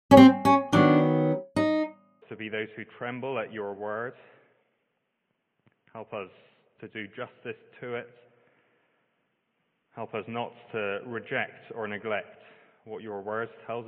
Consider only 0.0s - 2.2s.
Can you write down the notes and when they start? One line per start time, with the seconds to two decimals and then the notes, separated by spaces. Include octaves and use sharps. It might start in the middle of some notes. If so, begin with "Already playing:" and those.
0.11 C#4
0.17 C4
0.45 C#4
0.72 D#3 F#3 B3 D4
1.56 D#4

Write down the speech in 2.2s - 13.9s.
to be those who tremble at your word. Help us to do justice to it. Help us not to reject or neglect what your word tells